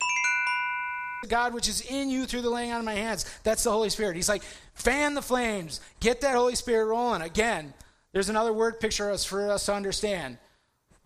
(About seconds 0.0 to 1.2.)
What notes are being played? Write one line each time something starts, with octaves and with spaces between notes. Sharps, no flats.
B5 E7
D7
C7
F#6 D7
B5